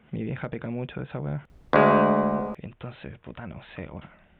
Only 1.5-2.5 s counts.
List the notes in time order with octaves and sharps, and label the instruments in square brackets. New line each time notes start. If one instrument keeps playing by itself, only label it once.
[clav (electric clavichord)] D2 G#3